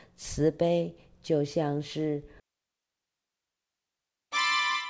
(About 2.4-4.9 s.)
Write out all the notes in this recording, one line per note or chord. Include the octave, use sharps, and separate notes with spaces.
B5 C6 D6 E6 A6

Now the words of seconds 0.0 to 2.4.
慈悲就像是